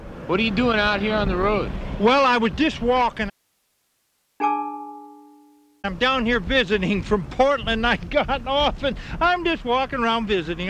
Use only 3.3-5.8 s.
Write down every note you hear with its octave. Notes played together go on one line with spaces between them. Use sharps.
D4 G#4 G#5 A5 D6 E6